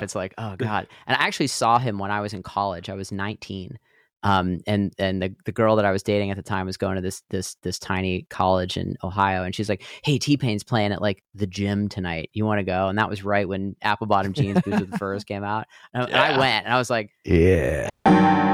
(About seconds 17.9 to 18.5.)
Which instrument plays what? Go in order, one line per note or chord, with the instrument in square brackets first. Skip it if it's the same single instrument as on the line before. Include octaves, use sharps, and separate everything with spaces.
[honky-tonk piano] G2 D#3 F#3 G5